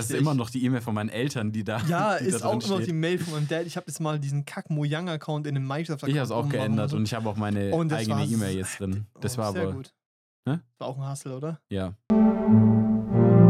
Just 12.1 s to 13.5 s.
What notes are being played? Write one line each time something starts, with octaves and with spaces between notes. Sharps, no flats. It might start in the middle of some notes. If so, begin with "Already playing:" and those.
Already playing: G3 A3
A2
A#2 F3 G3